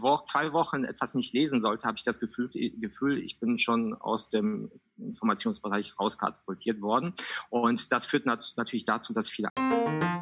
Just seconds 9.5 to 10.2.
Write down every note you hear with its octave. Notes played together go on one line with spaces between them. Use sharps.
C4
A#3
D#3
F3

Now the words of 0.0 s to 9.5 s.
Woche, zwei Wochen etwas nicht lesen sollte, habe ich das Gefühl, Gefühl, ich bin schon aus dem Informationsbereich rauskatapultiert worden. Und das führt nat natürlich dazu, dass viele